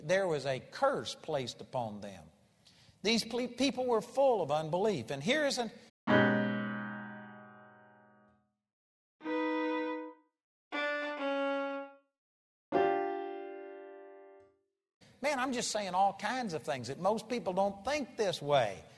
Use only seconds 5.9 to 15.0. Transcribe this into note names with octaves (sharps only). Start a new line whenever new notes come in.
G#2 B2 C#4 G4 F#6
D#4 B4
D4
C#4
D4 F4 G4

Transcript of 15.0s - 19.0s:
man, I'm just saying all kinds of things that most people don't think this way.